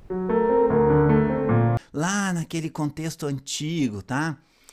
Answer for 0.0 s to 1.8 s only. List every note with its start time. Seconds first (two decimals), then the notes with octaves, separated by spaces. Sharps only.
0.10 F#3
0.29 A3 A#4
0.49 C4
0.69 D2 A#4
0.89 D3
1.09 A3
1.30 C4
1.49 A#2